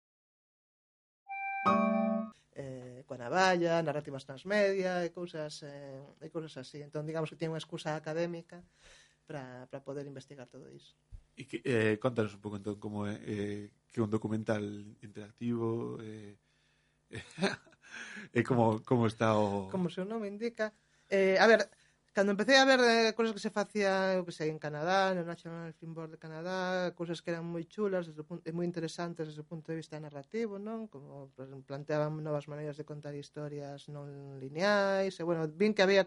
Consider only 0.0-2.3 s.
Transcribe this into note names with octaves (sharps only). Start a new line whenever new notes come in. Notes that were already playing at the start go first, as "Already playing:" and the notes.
G5
G3 A3 D5 C#6 D#6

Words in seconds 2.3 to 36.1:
eh, coa navalla narrativas transmedia e cousas eh, e cousas así, entón digamos que tiña unha excusa académica para poder investigar todo iso. E que, eh, contanos un pouco entón como é eh, que é un documental interactivo eh, e como, como está o... Como seu nome indica. Eh, a ver, cando empecé a ver eh, cousas que se facía, eu que sei, en Canadá, no National Film Board de Canadá, cousas que eran moi chulas desde punto, e moi interesantes desde o punto de vista narrativo, non? Como pues, planteaban novas maneiras de contar historias non lineais, e bueno, vin que había